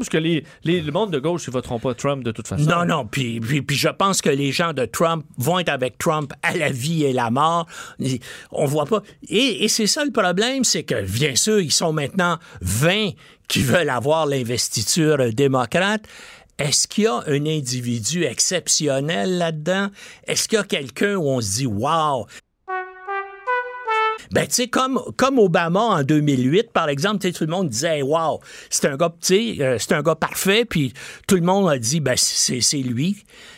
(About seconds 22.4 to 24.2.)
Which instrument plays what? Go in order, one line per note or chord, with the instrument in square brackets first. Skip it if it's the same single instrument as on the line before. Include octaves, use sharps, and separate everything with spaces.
[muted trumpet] F#4
G4
B4
A4